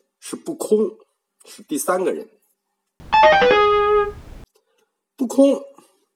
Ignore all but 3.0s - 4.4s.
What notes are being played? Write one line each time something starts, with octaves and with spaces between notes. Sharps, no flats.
A5
D#5
G5
B4
G#4